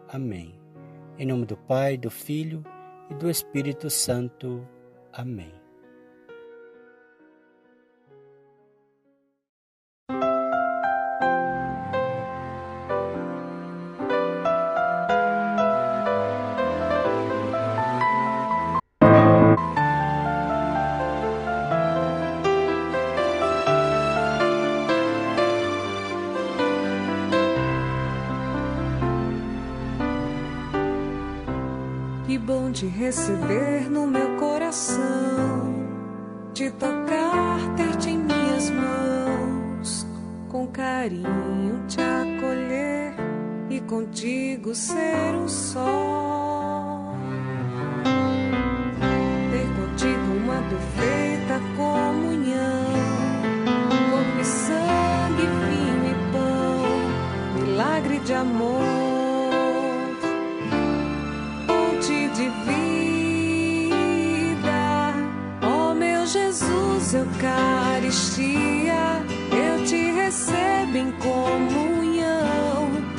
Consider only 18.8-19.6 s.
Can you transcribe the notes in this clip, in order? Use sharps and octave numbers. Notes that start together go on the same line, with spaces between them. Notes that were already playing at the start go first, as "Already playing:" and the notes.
A2 E3 C5 D#5
A2